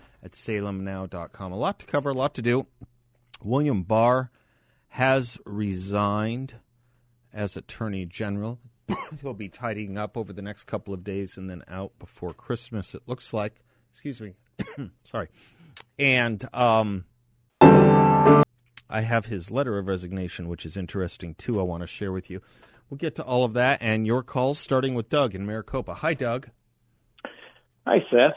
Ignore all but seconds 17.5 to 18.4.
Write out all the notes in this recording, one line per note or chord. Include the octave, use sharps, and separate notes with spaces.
E2 D3 G3 C4 A5
D3 A3 D4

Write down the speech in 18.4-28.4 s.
I have his letter of resignation, which is interesting too. I want to share with you. We'll get to all of that and your calls, starting with Doug in Maricopa. Hi, Doug. Hi, Seth.